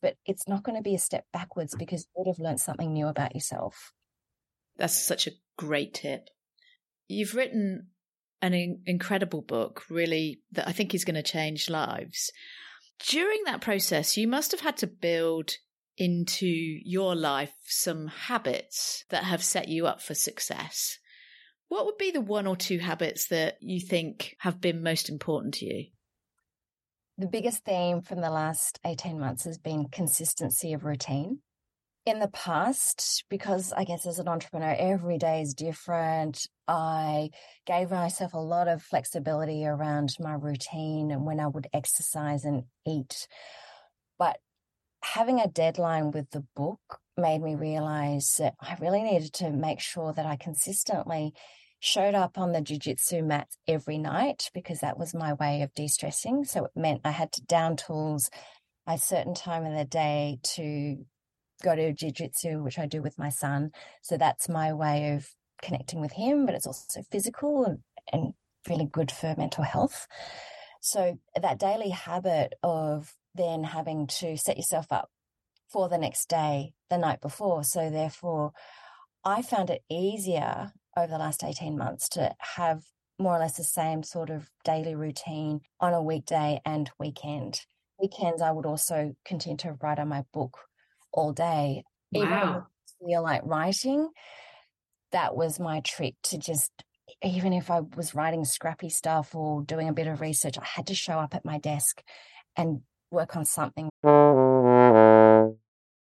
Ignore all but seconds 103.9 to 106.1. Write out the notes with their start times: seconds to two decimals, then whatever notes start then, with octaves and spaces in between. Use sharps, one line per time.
104.04 D3
104.34 C3
104.62 B2
104.92 A2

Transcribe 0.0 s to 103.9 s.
but it's not going to be a step backwards because you would have learned something new about yourself. That's such a great tip. You've written an in- incredible book, really, that I think is going to change lives. During that process, you must have had to build into your life some habits that have set you up for success. What would be the one or two habits that you think have been most important to you? The biggest theme from the last 18 months has been consistency of routine in the past, because I guess as an entrepreneur, every day is different. I gave myself a lot of flexibility around my routine and when I would exercise and eat. But having a deadline with the book made me realize that I really needed to make sure that I consistently showed up on the jujitsu mats every night because that was my way of de-stressing. So it meant I had to down tools a certain time of the day to go to jiu-jitsu which i do with my son. So that's my way of connecting with him but it's also physical and, and really good for mental health. So that daily habit of then having to set yourself up for the next day the night before. So therefore i found it easier over the last 18 months to have more or less the same sort of daily routine on a weekday and weekend. Weekends i would also continue to write on my book all day. Wow. Even feel like writing, that was my trick to just even if I was writing scrappy stuff or doing a bit of research, I had to show up at my desk and work on something